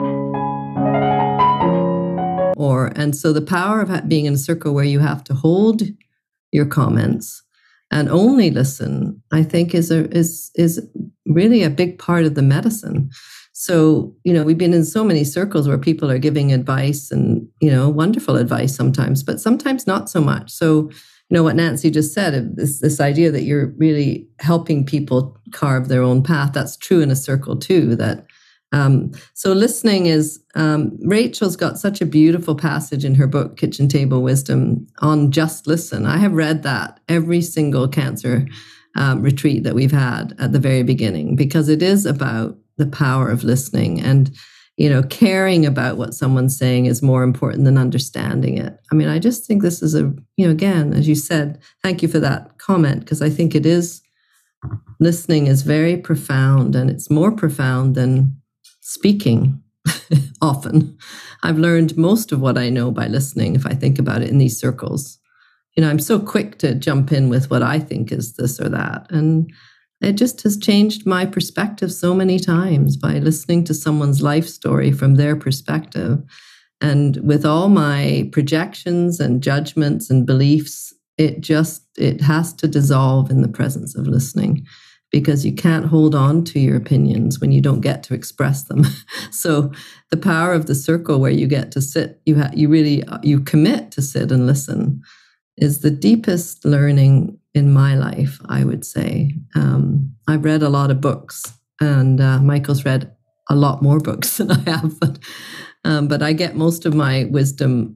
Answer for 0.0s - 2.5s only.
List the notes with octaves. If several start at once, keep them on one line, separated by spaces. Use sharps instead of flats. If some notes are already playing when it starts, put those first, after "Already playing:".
Already playing: C#3 G#3 C#4 B5
G#5
C#3 G#3 C#4 F#5
D#5
F5
F#5
G#5
A#5
B5
F3 A#3 C#4 A#5
F#5
C#5